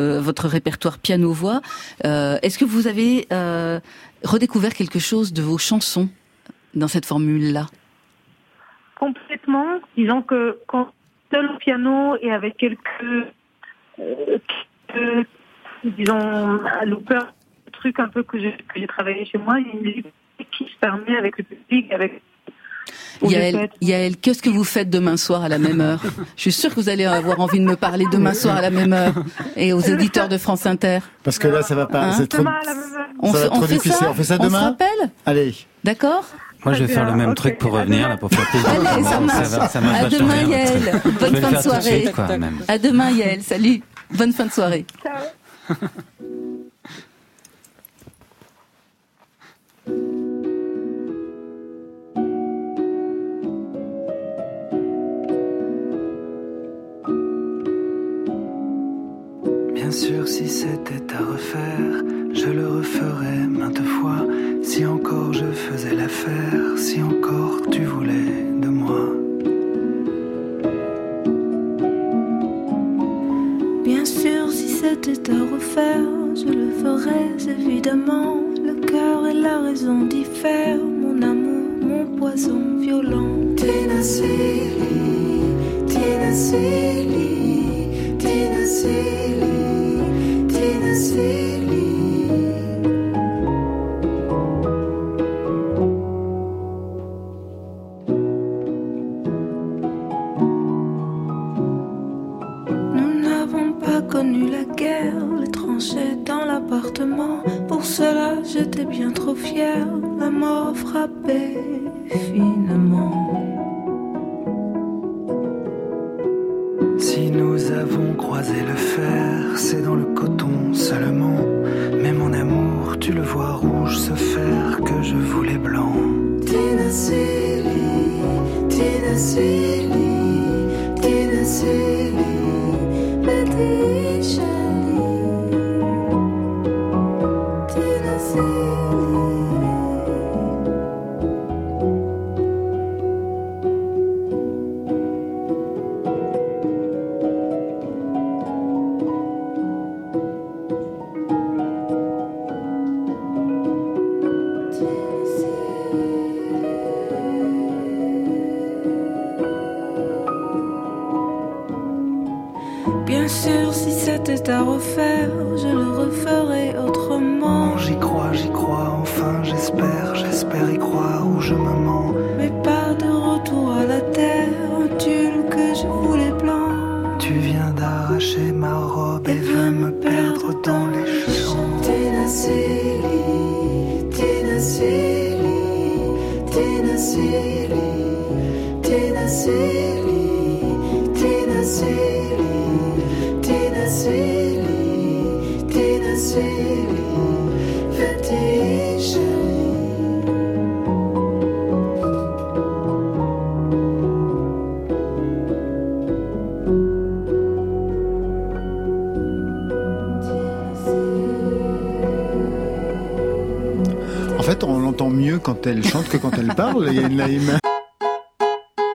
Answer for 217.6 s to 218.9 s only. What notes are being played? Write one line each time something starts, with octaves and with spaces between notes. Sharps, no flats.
G#4 B4 F5 B5
G#4 B4 F5 B5
G#4 B4 F5 B5
G#4 B4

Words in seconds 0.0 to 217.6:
votre répertoire piano voix. Euh, Est-ce que vous avez euh, redécouvert quelque chose de vos chansons dans cette formule là Complètement. Disons que quand seul au piano et avec quelques, quelques, disons, loopers, trucs un peu que j'ai que travaillé chez moi, il y a une musique qui se permet avec le public, avec Yael, Yael, qu'est-ce que vous faites demain soir à la même heure Je suis sûre que vous allez avoir envie de me parler demain soir à la même heure et aux auditeurs de France Inter. Parce que là, ça va pas. Hein c'est trop... Demain. On, Ça va on trop fait difficile. ça On fait ça On se demain rappelle Allez. D'accord Moi, je vais faire le même truc pour revenir, demain. là, pour faire plaisir. Allez, ça marche. va, ça marche À demain, bien, Yael. Bonne fin de soirée. suite, quoi, même. À demain Yael, salut. Bonne fin de soirée. Ciao. Sûr, si c'était à refaire, je le referais maintes fois. Si encore je faisais l'affaire, si encore tu voulais de moi. Bien sûr, si c'était à refaire, je le ferais évidemment. Le cœur et la raison diffèrent, mon amour, mon poison violent. Ténacité, ténacité. Nous quand elle chante que quand elle parle, Yael Naïm.